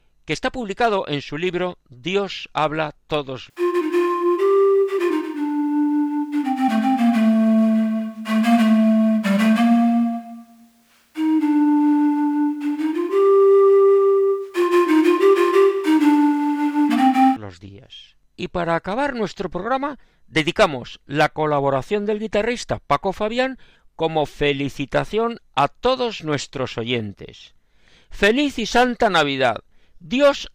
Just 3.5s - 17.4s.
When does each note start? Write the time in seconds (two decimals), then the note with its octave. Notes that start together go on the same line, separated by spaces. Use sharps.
3.58 F4
3.74 F4
3.82 D#4
3.92 F4
4.39 G4
4.88 G4
5.00 F4
5.11 D#4
5.24 D#4
5.36 D4
6.32 D4
6.45 C4
6.56 C4
6.69 A3
6.82 C4
6.97 A#3
7.13 A3
8.27 A3
8.43 A#3
8.58 A3
9.24 G3
9.39 A3
9.55 A#3
11.16 D#4
11.41 D4
12.62 D4
12.78 D#4
12.94 F4
13.11 G4
14.55 F4
14.71 F4
14.88 D#4
15.04 F4
15.20 G4
15.36 F4
15.53 G4
15.85 D#4
16.00 D4
16.90 A#3
16.97 C4
17.14 C4